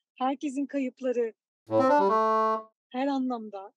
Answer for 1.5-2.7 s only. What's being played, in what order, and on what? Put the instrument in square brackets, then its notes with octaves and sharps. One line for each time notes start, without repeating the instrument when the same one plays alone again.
[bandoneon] A2
C4
D4
G3
A3